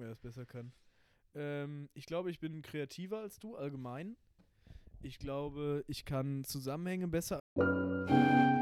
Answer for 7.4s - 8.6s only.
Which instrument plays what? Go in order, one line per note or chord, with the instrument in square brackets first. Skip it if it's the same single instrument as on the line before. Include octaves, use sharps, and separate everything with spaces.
[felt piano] F#2 B4 F6
[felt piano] C#3 B3 [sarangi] G5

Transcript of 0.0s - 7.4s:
wer das besser kann. Ähm, ich glaube, ich bin kreativer als du, allgemein. Ich glaube, ich kann Zusammenhänge besser